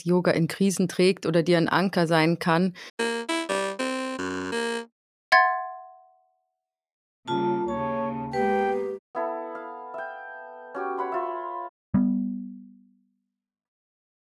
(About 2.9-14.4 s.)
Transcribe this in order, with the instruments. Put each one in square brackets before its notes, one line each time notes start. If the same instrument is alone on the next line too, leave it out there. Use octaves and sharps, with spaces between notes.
[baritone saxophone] A#3
E4
G3
C4
F#2
A#3
[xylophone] E5 F#5 C6 G#6 A6
[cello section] C#3 G3 A#3 [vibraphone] F4 A5
[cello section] D#2 C#3 [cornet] C#5 [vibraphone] A5
[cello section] G#3 A#3 B3 [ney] G4 [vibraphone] B4 [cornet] G5
[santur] B3 E4 A4
F5
E5 G5
C#4 F#4 G4
C#5 F#5 B5 C6
F4 E5
[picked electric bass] G3 B3